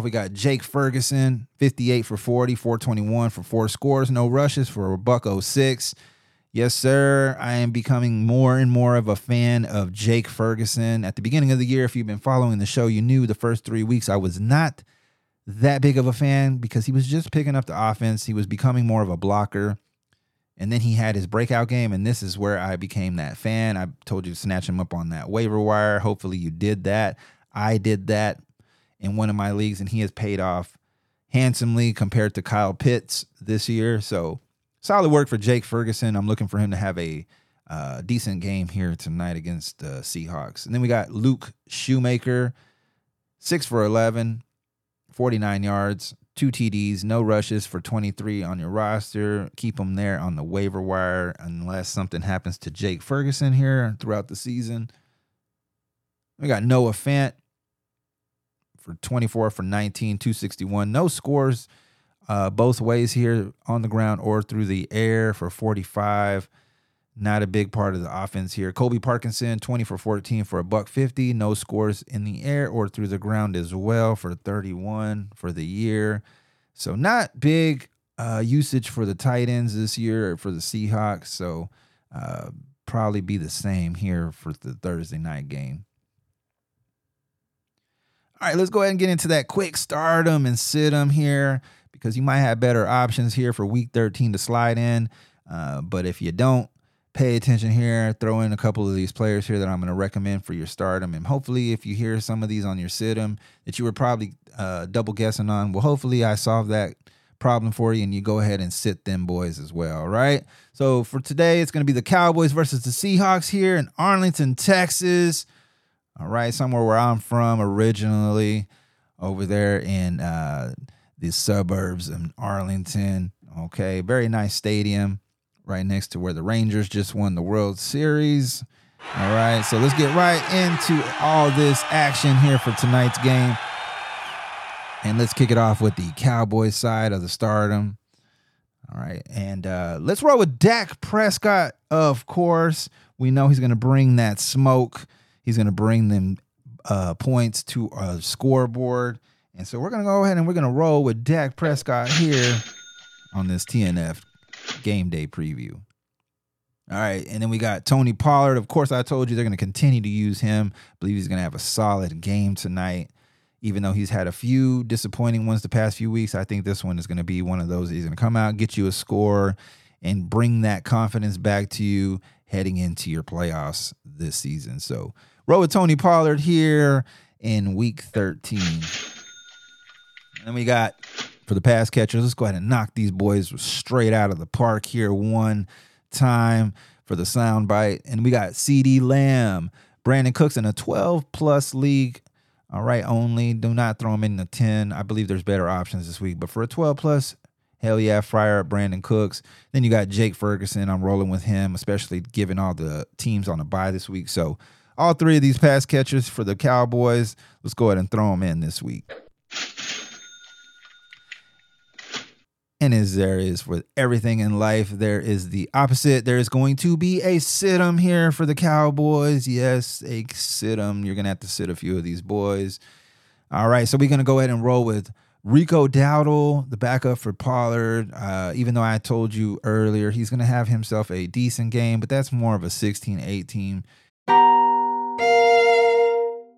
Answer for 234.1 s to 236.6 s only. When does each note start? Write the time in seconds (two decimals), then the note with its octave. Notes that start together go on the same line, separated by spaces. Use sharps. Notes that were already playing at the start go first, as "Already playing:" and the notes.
234.28 B3 G4 A#5
235.20 A#4 F5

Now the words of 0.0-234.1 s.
We got Jake Ferguson, 58 for 40, 421 for four scores, no rushes for a buck 06. Yes, sir. I am becoming more and more of a fan of Jake Ferguson. At the beginning of the year, if you've been following the show, you knew the first three weeks I was not that big of a fan because he was just picking up the offense. He was becoming more of a blocker. And then he had his breakout game, and this is where I became that fan. I told you to snatch him up on that waiver wire. Hopefully, you did that. I did that in one of my leagues, and he has paid off handsomely compared to Kyle Pitts this year. So, solid work for Jake Ferguson. I'm looking for him to have a uh, decent game here tonight against the Seahawks. And then we got Luke Schoonmaker, six for 11, 49 yards, two TDs, no rushes for 23 on your roster. Keep them there on the waiver wire unless something happens to Jake Ferguson here throughout the season. We got Noah Fant for 24 for 19, 261. No scores uh, both ways here on the ground or through the air for 45. Not a big part of the offense here. Colby Parkinson, 20 for 14 for a buck 50. No scores in the air or through the ground as well for 31 for the year. So not big uh, usage for the tight ends this year for the Seahawks. So uh, probably be the same here for the Thursday night game. All right, let's go ahead and get into that quick stardom and sit them here because you might have better options here for week 13 to slide in. Uh, but if you don't, pay attention here. Throw in a couple of these players here that I'm going to recommend for your stardom. And hopefully, if you hear some of these on your situm that you were probably uh, double guessing on, well, hopefully I solved that problem for you and you go ahead and sit them boys as well, right? So for today, it's going to be the Cowboys versus the Seahawks here in Arlington, Texas. All right, somewhere where I'm from originally, over there in uh, the suburbs of Arlington. Okay, very nice stadium right next to where the Rangers just won the World Series. All right, so let's get right into all this action here for tonight's game. And let's kick it off with the Cowboys side of the stardom. All right, and uh, let's roll with Dak Prescott, of course. We know he's going to bring that smoke, he's going to bring them uh, points to a scoreboard. And so we're going to go ahead and we're going to roll with Dak Prescott here on this TNF game day preview. All right, and then we got Tony Pollard. Of course, I told you they're going to continue to use him. I believe he's going to have a solid game tonight, even though he's had a few disappointing ones the past few weeks. I think this one is going to be one of those. He's going to come out, get you a score, and bring that confidence back to you heading into your playoffs this season. So, roll with Tony Pollard here in week 13. And we got for the pass catchers. Let's go ahead and knock these boys straight out of the park here one time for the sound bite. And we got CeeDee Lamb, Brandin Cooks in a 12 plus league. All right, only do not throw him in the 10. I believe there's better options this week, but for a 12 plus, hell yeah, Fryer, up Brandin Cooks. Then you got Jake Ferguson. I'm rolling with him, especially given all the teams on the bye this week. So all three of these pass catchers for the Cowboys, let's go ahead and throw them in this week. And as there is for everything in life, there is the opposite. There is going to be a sit 'em here for the Cowboys. Yes, a sit 'em. You're going to have to sit a few of these boys. All right, so we're going to go ahead and roll with Rico Dowdle, the backup for Pollard. Uh, even though I told you earlier, he's going to have himself a decent game, but that's more of a 16 18